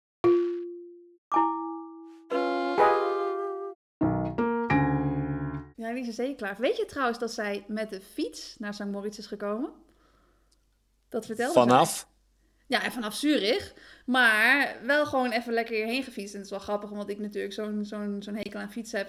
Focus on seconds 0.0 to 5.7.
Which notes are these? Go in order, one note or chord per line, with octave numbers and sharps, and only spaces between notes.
F4
E4 G#5 D6
C#4 F4 B4
G4 G#4 B4 D#5 G5 G#5
B1 D#3
A#3
D2 C#3 G#5 A#6 D7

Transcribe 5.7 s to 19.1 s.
Ja, die is er zeker klaar. Weet je trouwens dat zij met de fiets naar St. Moritz is gekomen? Dat vertelde zij. Vanaf? Ja, en vanaf Zurich. Maar wel gewoon even lekker hierheen gefietst. En het is wel grappig, omdat ik natuurlijk zo'n zo'n zo'n hekel aan fietsen heb.